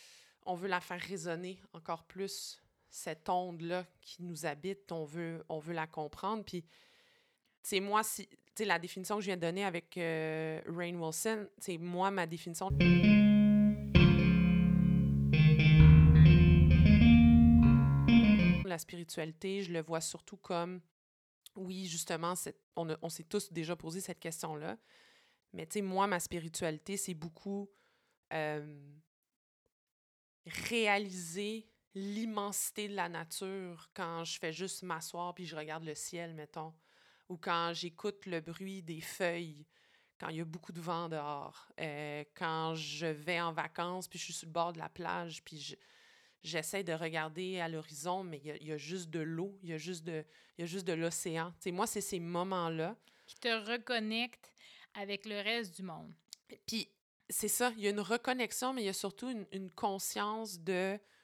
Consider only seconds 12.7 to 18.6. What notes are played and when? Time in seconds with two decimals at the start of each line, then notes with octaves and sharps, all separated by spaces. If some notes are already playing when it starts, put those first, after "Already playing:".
Already playing: C#2 C#3
12.80 F3
13.03 G#3
13.95 C#2 C#3 F3
14.18 F3
15.33 D#3
15.59 D#3
15.79 F1 D#2 C#3
16.15 D#3
16.25 F3
16.70 F3
16.85 G#3
17.01 A#3
17.62 C#2 C#3
18.08 A#3
18.23 G#3
18.39 F3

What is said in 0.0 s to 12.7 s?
on veut la faire résonner encore plus cette onde-là qui nous habite. On veut, on veut la comprendre. Puis, tu moi, si, la définition que je viens de donner avec euh, Rain Wilson, c'est moi, ma définition